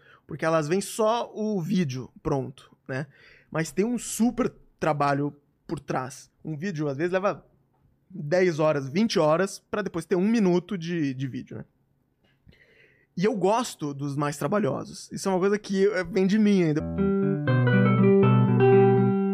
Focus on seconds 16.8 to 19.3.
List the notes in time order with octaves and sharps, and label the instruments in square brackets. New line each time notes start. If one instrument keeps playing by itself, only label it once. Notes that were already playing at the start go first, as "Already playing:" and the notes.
Already playing: [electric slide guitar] E2 D5
G3
D3
B2 C5
B4
G3
A4
G3
G4
B2 A4
B2
G4
G3
G3